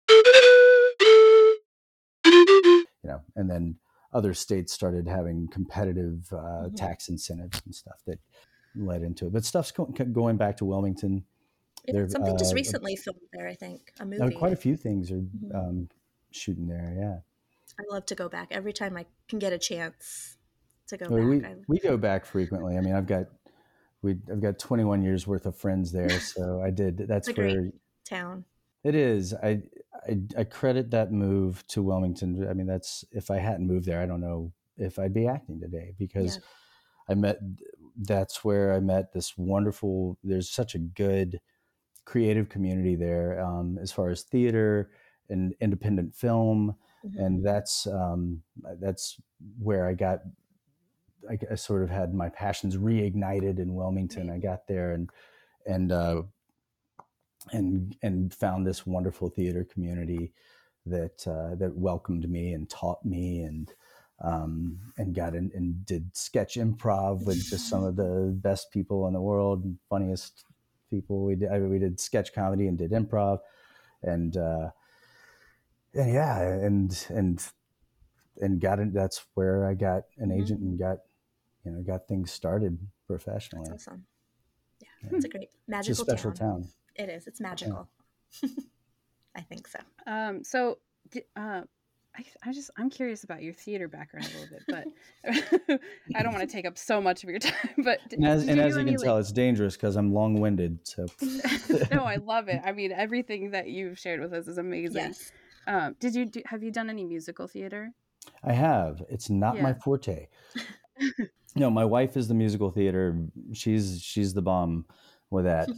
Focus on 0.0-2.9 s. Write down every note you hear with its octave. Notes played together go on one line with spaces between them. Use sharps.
A4
B4
C5
B4
G4
A4
E4
F4
G4
F4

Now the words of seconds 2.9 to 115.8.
you know, and then other states started having competitive uh, Mhm. tax incentives and stuff that led into it. But stuff's go- going back to Wilmington. There- something just uh, recently filmed there. I think a Uh, movie. quite a few things are Mhm. um, shooting there. Yeah, I love to go back every time I can get a chance to go I mean, we back. I, we go back frequently. I mean, I've got we I've got 21 years worth of friends there, so I did. That's where town. It is. I, I I credit that move to Wilmington. I mean, that's if I hadn't moved there, I don't know if I'd be acting today because Yeah. I met. That's where I met this wonderful. There's such a good creative community there um, as far as theater and independent film, Mhm. and that's um, that's where I got. I, I sort of had my passions reignited in Wilmington. I got there and and uh, and and found this wonderful theater community that uh, that welcomed me and taught me and um, and got in and did sketch improv with just some of the best people in the world and funniest people. We did I, we did sketch comedy and did improv and uh, and yeah and and and got in. That's where I got an Mhm. agent and got you know got things started professionally. That's awesome. Yeah, it's a great It's a magical special town. town. It is. It's magical. I think so. Um, so, uh, I, I just I'm curious about your theater background a little bit, but I don't want to take up so much of your time. But d- And as, and you as do you any, can tell, it's dangerous because I'm long winded. So no, I love it. I mean, everything that you've shared with us is amazing. Yes. Um, did you do, have you done any musical theater? I have. It's not my forte. no, my wife is the musical theater. She's she's the bomb with that.